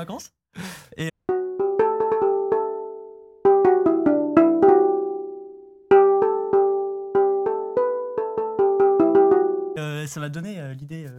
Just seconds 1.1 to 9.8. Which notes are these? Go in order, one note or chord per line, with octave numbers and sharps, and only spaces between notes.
F#4
G4
A4
A4
A4
G4
A4
G4
F#4
E4
D4
E4
G4
F#4
G4
A4
G4
G4
A4
B4
A4
A4
G4
G4
E4
G4
F#4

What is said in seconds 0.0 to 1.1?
vacances et